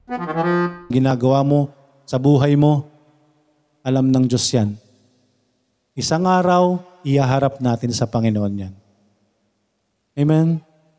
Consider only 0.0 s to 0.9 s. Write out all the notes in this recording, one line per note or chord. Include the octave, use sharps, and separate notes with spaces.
B3
F3
D#3
E3
F3